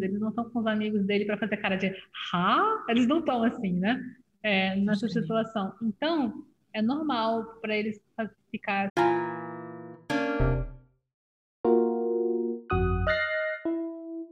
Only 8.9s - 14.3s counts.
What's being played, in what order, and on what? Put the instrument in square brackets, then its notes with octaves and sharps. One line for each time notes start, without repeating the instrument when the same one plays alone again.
[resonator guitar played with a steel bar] A#2 E3 [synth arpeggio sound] F4 G#5 A#5
[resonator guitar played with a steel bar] A#3 C#4 D4
[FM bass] D#1 [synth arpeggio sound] C3
[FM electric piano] A#3 F4 F#4 A#4
G1 F2 F#4 D#6 F#6
D#5 F6 F#6 A6 A#6 C7
E4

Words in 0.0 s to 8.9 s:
Eles não estão com os amigos dele para fazer cara de ha? Eles não estão assim, né? É, nessa Sim. situação. Então, é normal para eles ficar